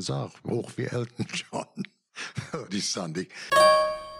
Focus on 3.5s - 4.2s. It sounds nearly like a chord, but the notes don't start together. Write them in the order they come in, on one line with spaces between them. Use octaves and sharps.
C#5 D#5 G5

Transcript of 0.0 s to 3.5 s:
sag, hoch wie Elton John. Die sahen die,